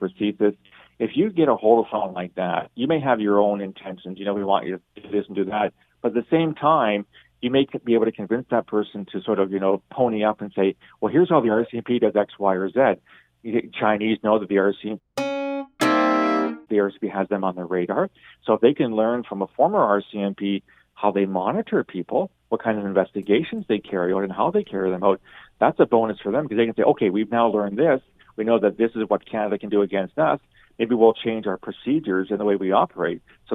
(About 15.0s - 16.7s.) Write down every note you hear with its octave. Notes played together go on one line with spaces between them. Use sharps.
C#4
G3 A#3 C4 D#4 E5